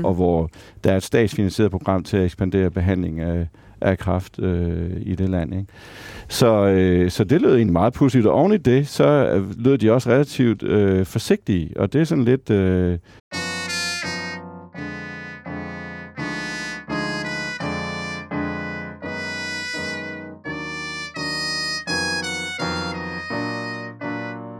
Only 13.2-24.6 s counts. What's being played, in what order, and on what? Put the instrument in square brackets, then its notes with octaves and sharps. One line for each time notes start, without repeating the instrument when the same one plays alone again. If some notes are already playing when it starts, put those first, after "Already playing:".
[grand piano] F#2 F3 B3 [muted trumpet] F#4
[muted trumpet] F4
[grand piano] F#2 F3 B3 [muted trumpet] D#4
[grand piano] F2 D3 G#3 [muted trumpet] B3
[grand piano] F2 D3 G#3 [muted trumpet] B3
[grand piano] D2 D3 F3 G#3 D#4 [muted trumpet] B3
[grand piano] D2 D3 F3 G#3 D#4 [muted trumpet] G#4
[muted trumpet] B4
[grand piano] F2 D3 G#3 D4 [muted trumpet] D5
[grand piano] F2 D3 G#3 D4 [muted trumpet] B4
[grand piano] F#2 D#3 G#3 B3 D#4 [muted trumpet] B4
[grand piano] F#2 D#3 G#3 B3 D#4
[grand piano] D#2 D#3 F#3 D4 [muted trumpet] D5
[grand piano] D#2 D#3 F#3 D4 [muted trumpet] D#5
[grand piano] F2 D#3 F#3 B3 [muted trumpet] G#5
[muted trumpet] F#5
[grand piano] F2 D#3 F#3 B3 [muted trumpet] F5
[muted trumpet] D#5
[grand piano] A#2 F#3 D4
[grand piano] A#2 F#3 D4 [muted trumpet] B4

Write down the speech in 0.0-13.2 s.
og hvor der er et statsfinansieret program til at ekspandere behandling af, af kræft øh, i det land. Ikke? Så, øh, så det lød egentlig meget positivt, og oven i det, så øh, lød de også relativt øh, forsigtige, og det er sådan lidt... Øh,